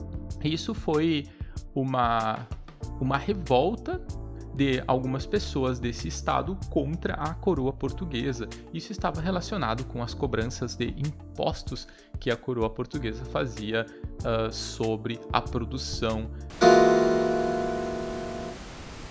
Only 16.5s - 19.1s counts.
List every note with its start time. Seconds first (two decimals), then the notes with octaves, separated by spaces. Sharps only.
16.61 E3 G#3 A#3 F4 F#4 A#4